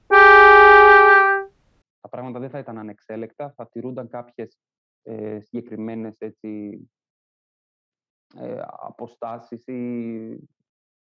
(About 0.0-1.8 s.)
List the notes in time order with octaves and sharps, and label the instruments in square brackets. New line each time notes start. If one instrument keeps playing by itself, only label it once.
[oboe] G4 [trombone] G#4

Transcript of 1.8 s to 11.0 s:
Τα πράγματα δεν θα ήταν ανεξέλεκτα, θα τηρούνταν κάποιες ε, συγκεκριμένες έτσι, ε, αποστάσεις ή